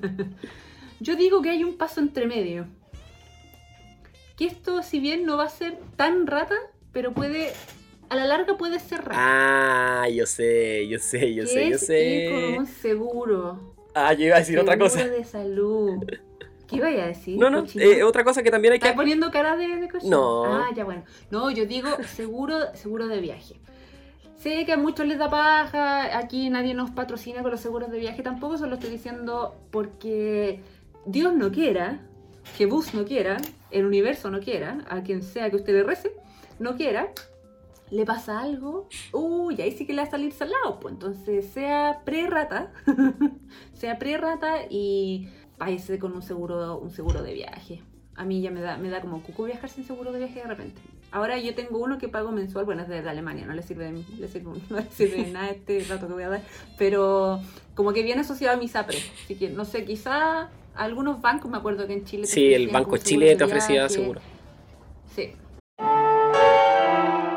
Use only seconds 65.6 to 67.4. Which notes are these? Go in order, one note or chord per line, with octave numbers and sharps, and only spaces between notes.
D3 A4
A#4 C#5 G5 A5 F6 G6
F3 E4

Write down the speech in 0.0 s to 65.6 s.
Yo digo que hay un paso entre medio. Que esto, si bien no va a ser tan rata, pero puede. A la larga puede ser rata. Ah, yo sé, yo sé, yo que sé, yo es ir con sé. un seguro. Ah, yo iba a decir otra seguro cosa. de salud. ¿Qué iba a decir? No, no, eh, otra cosa que también hay que... ¿Estás poniendo cara de, de cochino? No. Ah, ya bueno. No, yo digo seguro, seguro de viaje. Sé que a muchos les da paja, aquí nadie nos patrocina con los seguros de viaje, tampoco se lo estoy diciendo porque Dios no quiera, que Bus no quiera, el universo no quiera, a quien sea que usted le rece, no quiera, le pasa algo, uy, ahí sí que le va a salir salado, pues entonces sea pre-rata, sea pre-rata y váyase con un seguro, un seguro de viaje. A mí ya me da, me da como cuco viajar sin seguro de viaje de repente. Ahora yo tengo uno que pago mensual, bueno, es de, de Alemania, no le sirve, de, le sirve, no le sirve de nada este rato que voy a dar, pero como que viene asociado a mi SAPRE. Así que no sé, quizá algunos bancos, me acuerdo que en Chile Sí, el Banco Chile te ofrecía viaje. seguro. Sí.